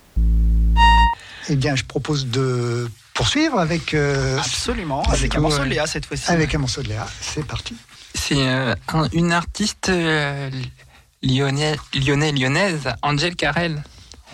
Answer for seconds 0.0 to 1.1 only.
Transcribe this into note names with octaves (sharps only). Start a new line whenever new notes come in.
A1
A#5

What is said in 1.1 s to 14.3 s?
Eh bien, je propose de poursuivre avec, euh, Absolument, c'est avec un morceau de ouais. Léa cette fois-ci. avec un morceau de Léa. C'est parti. C'est euh, un- une artiste euh, lyonnais, lyonnais, lyonnaise, Angel Carrel.